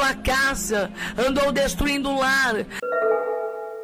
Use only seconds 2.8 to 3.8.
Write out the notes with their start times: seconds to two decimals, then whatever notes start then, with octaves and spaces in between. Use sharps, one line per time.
2.82 B4
2.92 E5
3.02 A4
3.11 G#5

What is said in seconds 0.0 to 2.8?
a casa, andou destruindo o lar,